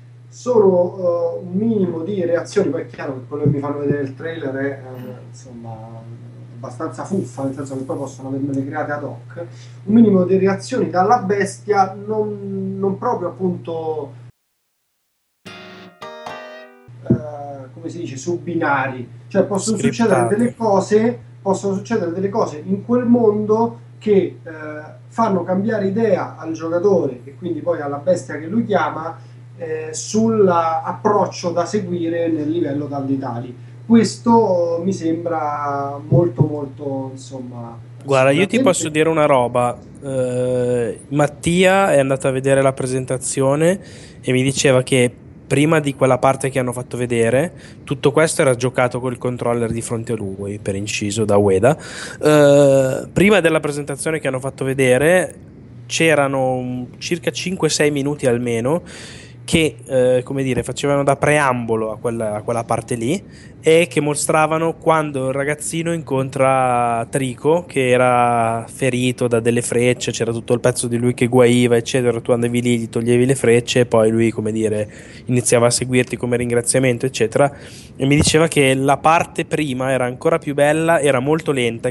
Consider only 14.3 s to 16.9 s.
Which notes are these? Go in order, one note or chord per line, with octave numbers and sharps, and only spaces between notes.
G#2 F#3 D#5 F5
A#3 G4 D#5
F3 A3 B3 G4 G#5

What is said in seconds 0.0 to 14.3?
sono uh, un minimo di reazioni. Poi è chiaro che quello che mi fanno vedere il trailer è eh, insomma abbastanza fuffa, nel senso che poi possono avermele create ad hoc. Un minimo di reazioni dalla bestia, non, non proprio appunto